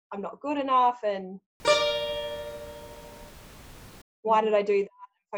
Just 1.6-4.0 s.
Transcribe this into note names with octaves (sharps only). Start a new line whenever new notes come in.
A#4 D5